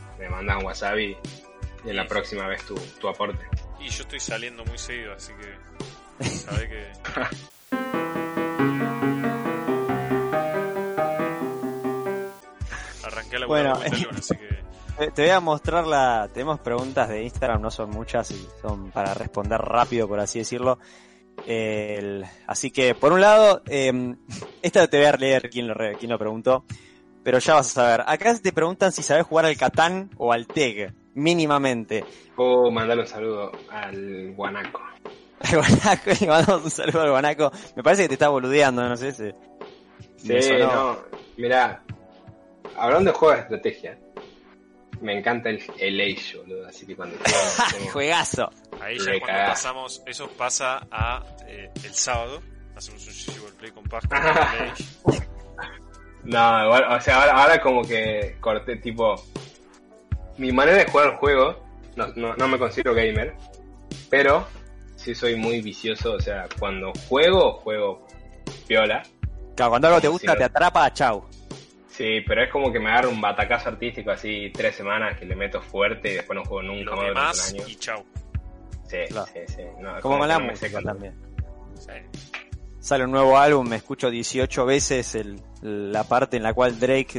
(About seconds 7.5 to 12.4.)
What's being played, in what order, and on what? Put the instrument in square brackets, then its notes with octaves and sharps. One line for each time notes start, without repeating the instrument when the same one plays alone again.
[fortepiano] C4
E3
E3
E3
C#3
A#3
C#3
A#3
E3
C3
C2
C3
D#3
G3
G3
D#3
E3
C3
C3
C3
G3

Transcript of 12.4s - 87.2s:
Arranqué la Bueno. león, así que. Te voy a mostrar la. Tenemos preguntas de Instagram, no son muchas y son para responder rápido, por así decirlo. El- así que, por un lado, eh, esta te voy a leer quién lo, quién lo preguntó, pero ya vas a saber. Acá te preguntan si sabes jugar al Catán o al TEG, mínimamente. Puedo mandar un saludo al guanaco. Al guanaco, le mandamos un saludo al guanaco. Me parece que te está boludeando, no sé si. Sí, no, mirá, hablando de juegos de estrategia, me encanta el, el Age, boludo, así que cuando juego, Juegazo. Ahí ya cuando pasamos, eso pasa a eh, el sábado. Hacemos un Shiver Play con Pascu. con el Age. No, igual, o sea, ahora, ahora como que corté, tipo, mi manera de jugar el juego, no, no, no me considero gamer, pero sí soy muy vicioso, o sea, cuando juego, juego piola, Claro, cuando algo te Como gusta, si te atrapa, chau. sí, pero es como que me agarro un batacazo artístico así tres semanas que le meto fuerte y después no juego nunca más durante un año. y chau. Sí, Claro. sí, sí. No, Como que la no me música seco. también. Sí. Sale un nuevo álbum, me escucho 18 veces el, la parte en la cual Drake